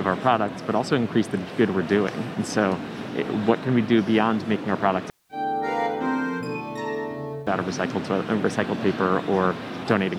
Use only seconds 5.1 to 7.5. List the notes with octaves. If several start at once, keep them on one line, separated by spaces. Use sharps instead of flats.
E2 D3 A3 G5
G4 A#4 B4 F5 A#5
F3 C4 A4 A#4 C5
E2 B2 D3 A3 D#7
A5 A#5 A#6
C#3